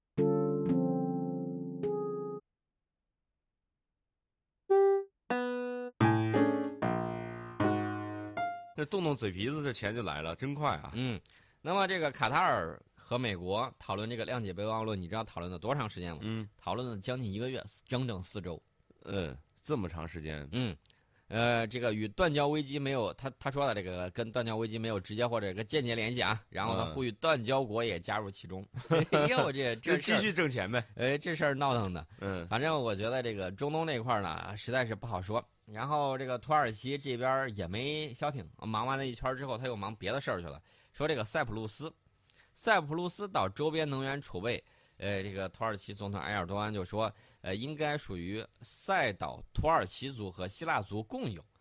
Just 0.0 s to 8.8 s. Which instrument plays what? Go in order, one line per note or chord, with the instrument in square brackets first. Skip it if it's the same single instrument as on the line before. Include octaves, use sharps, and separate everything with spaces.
[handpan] D3 G3 C#4 F4 A4
F3 C4
G#4
[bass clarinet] G4
[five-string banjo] B3
[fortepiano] A2 G#5
A3 C#4 D4 G#4
A#1
G#2 F#4
F5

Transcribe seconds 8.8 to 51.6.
这动动嘴皮子，这钱就来了，真快啊！嗯，那么这个卡塔尔和美国讨论这个谅解备忘录，你知道讨论了多长时间吗？嗯，讨论了将近一个月，整整四周。嗯，这么长时间。嗯。呃，这个与断交危机没有他他说的这个跟断交危机没有直接或者一个间接联系啊。然后他呼吁断交国也加入其中。哟，这这继续挣钱呗。哎，这事儿闹腾的。嗯，反正我觉得这个中东那块呢，实在是不好说。然后这个土耳其这边也没消停，忙完了一圈之后，他又忙别的事儿去了。说这个塞浦路斯，塞浦路斯岛周边能源储备。呃，这个土耳其总统埃尔多安就说，呃，应该属于塞岛土耳其族和希腊族共有。